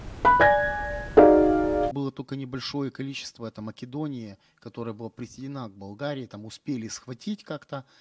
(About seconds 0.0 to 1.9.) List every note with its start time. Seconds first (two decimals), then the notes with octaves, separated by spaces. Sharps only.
0.25 B5 F#6
0.40 D5 G#5 G#6 A#6
1.17 D#4 F#4 G#4 D5 F5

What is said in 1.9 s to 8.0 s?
было только небольшое количество, это Македония, которая была присоединена к Болгарии, там успели схватить как-то